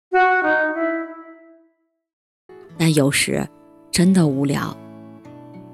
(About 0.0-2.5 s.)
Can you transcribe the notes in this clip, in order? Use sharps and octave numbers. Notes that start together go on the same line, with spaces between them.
F#4
D#4
E4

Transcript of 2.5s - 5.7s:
但有时真的无聊。